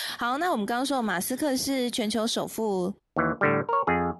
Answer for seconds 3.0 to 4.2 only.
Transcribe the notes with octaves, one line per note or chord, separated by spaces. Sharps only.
D#2 E3
A2 D3 G3
A#4 C#5
F2 G#4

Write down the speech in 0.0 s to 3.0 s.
好，那我们刚刚说马斯克是全球首富。